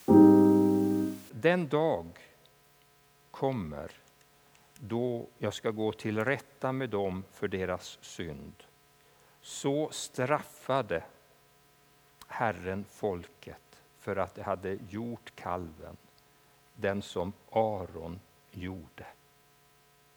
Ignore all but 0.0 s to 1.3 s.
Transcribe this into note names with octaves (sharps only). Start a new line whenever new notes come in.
G#2 G3 C4 D#4 G4